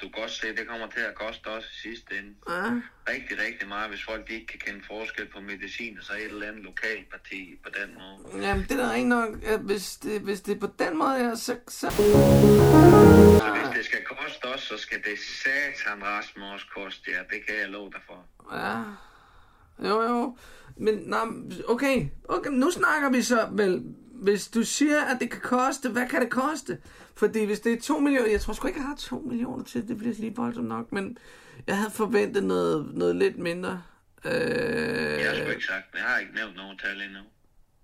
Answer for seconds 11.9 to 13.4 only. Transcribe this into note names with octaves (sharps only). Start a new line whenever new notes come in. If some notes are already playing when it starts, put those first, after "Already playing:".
G#3
C#2 C#4
C#2
G#3
C#2
G#2 D#4
F4
G#2 G#4
F2 A#4
G#3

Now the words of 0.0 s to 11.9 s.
Du kan godt se, det kommer til at koste os i sidste ende. Ja. Rigtig, rigtig meget, hvis folk ikke kan kende forskel på medicin, og så et eller andet lokalparti på den måde. Jamen, det er da rent nok, hvis det, hvis det er på den måde her, så... så...